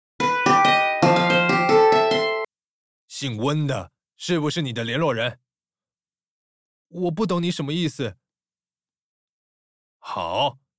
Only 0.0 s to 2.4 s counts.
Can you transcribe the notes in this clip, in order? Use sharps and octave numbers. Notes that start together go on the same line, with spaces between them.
B4
G4
D#5
F3
F5
C5
G4
A4
E5
C6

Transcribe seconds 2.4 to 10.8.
姓温的是不是你的联络人？我不懂你什么意思。好，